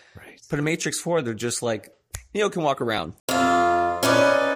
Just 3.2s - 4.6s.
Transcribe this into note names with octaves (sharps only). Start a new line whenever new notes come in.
F2 F4
C#4 D#4 B4 D5